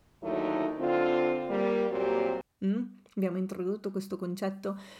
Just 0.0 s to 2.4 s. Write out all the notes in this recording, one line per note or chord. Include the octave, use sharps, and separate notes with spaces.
D#2 D3 F#3 A3 D#4 E4
D3 C4 F4
G3 A#3
A#2 F#3 C4 F#4 G4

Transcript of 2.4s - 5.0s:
Mm? Abbiamo introdotto questo concetto